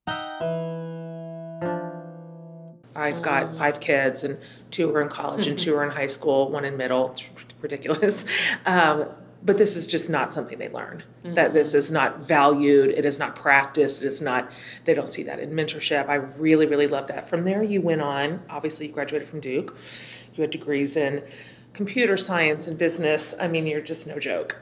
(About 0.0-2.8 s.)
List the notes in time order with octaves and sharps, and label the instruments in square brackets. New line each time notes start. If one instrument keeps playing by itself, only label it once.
[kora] D#4 E5 [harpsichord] F#5 G5 A#5
[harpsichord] E3
[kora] F3 D4